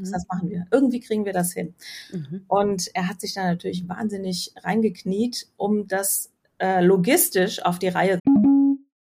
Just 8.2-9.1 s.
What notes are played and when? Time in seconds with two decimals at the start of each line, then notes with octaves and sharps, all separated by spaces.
8.27 C#4
8.35 G#3
8.44 C#4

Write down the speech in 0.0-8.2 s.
gesagt, das machen wir. Irgendwie kriegen wir das hin. Mhm. Und er hat sich da natürlich wahnsinnig reingekniet, um das äh, logistisch auf die Reihe